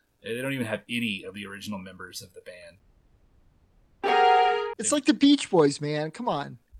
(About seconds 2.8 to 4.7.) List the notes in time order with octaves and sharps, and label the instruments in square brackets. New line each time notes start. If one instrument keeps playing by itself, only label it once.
[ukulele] G4 C5 F#5 [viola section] G#4 A#4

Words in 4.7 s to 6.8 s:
It's They- like the Beach Boys, man. Come on,